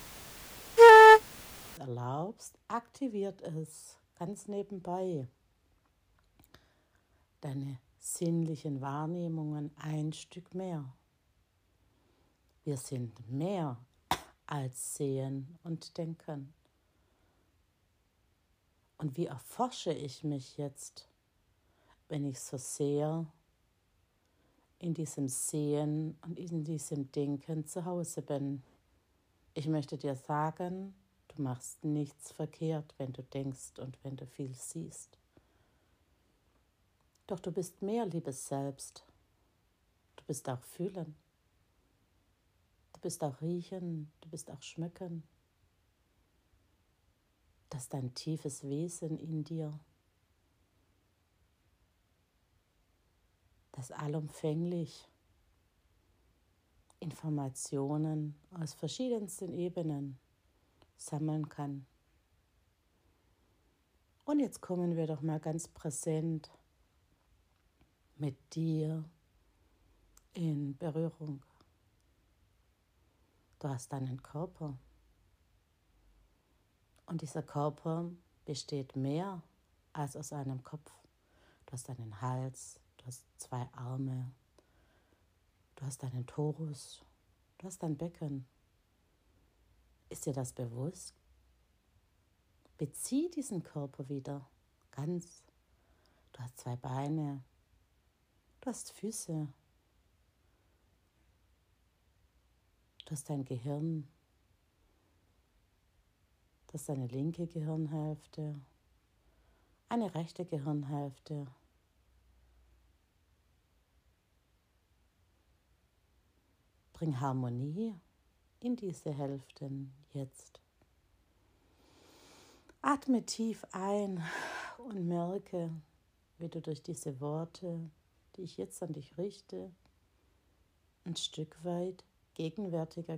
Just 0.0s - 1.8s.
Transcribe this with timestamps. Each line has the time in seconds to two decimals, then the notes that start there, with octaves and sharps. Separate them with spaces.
0.78 A#4
0.89 A4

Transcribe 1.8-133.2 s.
erlaubst, aktiviert es ganz nebenbei deine sinnlichen Wahrnehmungen ein Stück mehr. Wir sind mehr als sehen und denken. Und wie erforsche ich mich jetzt, wenn ich so sehr in diesem Sehen und in diesem Denken zu Hause bin? Ich möchte dir sagen, Du machst nichts verkehrt, wenn du denkst und wenn du viel siehst. Doch du bist mehr, liebes Selbst. Du bist auch fühlen. Du bist auch riechen, du bist auch schmücken. Das ist dein tiefes Wesen in dir. Das allumfänglich Informationen aus verschiedensten Ebenen sammeln kann. Und jetzt kommen wir doch mal ganz präsent mit dir in Berührung. Du hast deinen Körper. Und dieser Körper besteht mehr als aus einem Kopf. Du hast einen Hals, du hast zwei Arme, du hast einen Torus, du hast ein Becken, ist dir das bewusst? Bezieh diesen Körper wieder ganz. Du hast zwei Beine, du hast Füße, du hast dein Gehirn, das ist eine linke Gehirnhälfte, eine rechte Gehirnhälfte. Bring Harmonie in diese Hälften jetzt. Atme tief ein und merke, wie du durch diese Worte, die ich jetzt an dich richte, ein Stück weit gegenwärtiger